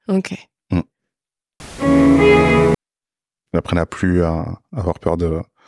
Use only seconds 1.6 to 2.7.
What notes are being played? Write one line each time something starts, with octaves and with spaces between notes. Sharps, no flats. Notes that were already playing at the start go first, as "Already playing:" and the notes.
D#2 C#3 E3 C#4
G#4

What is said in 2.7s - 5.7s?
Après, n'a plus à avoir peur de